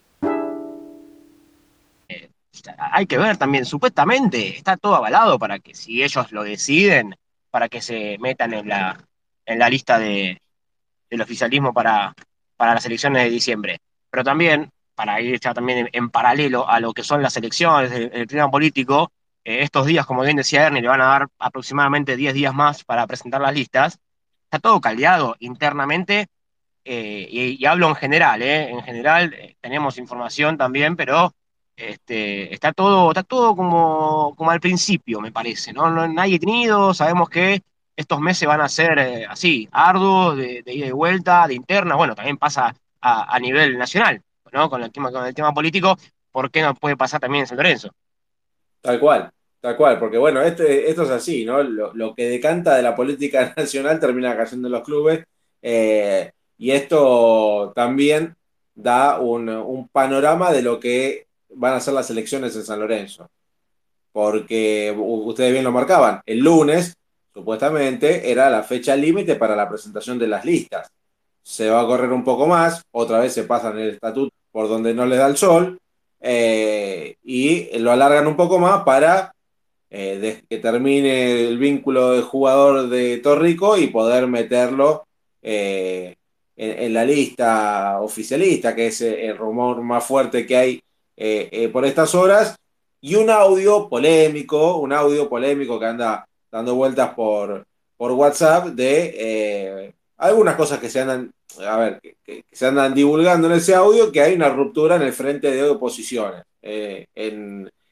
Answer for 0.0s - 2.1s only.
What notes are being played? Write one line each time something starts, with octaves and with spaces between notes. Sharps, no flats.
D4 E4 G4 G#4 E5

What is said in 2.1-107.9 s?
hay que ver también, supuestamente está todo avalado para que si ellos lo deciden, para que se metan en la, en la lista de, del oficialismo para, para las elecciones de diciembre pero también, para ir ya también en, paralelo a lo que son las elecciones, el, clima político, eh, estos días, como bien decía Ernie, le van a dar aproximadamente 10 días más para presentar las listas. Está todo caldeado internamente, eh, y, hablo en general, eh, en general tenemos información también, pero este, está todo, está todo como, al principio, me parece, ¿no? no nadie tenido, sabemos que estos meses van a ser así, arduos, de, de ida y vuelta, de interna, bueno, también pasa a, nivel nacional, ¿no? Con el, tema, con el tema político, ¿por qué no puede pasar también en San Lorenzo? Tal cual, tal cual, porque bueno, esto, esto es así, ¿no? Lo, que decanta de la política nacional termina cayendo en los clubes eh, y esto también da un, panorama de lo que van a ser las elecciones en San Lorenzo. Porque ustedes bien lo marcaban, el lunes supuestamente era la fecha límite para la presentación de las listas se va a correr un poco más, otra vez se pasan el estatuto por donde no le da el sol, eh, y lo alargan un poco más para de que termine el vínculo de jugador de Torrico y poder meterlo en, la lista oficialista, que es el rumor más fuerte que hay por estas horas, y un audio polémico, un audio polémico que anda dando vueltas por, por WhatsApp de algunas cosas que se andan, a ver, que, se andan divulgando en ese audio, que hay una ruptura en el frente de oposiciones eh, en,